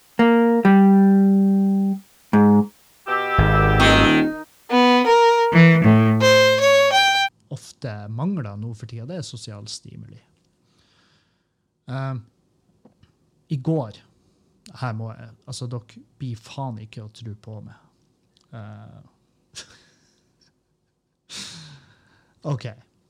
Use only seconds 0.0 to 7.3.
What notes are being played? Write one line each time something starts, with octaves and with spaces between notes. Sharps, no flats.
A#3
G3
G#2
B2 G4 E6
G#1
D#1 D#3
B3
A#4
E3
A2
C5
C#5
G5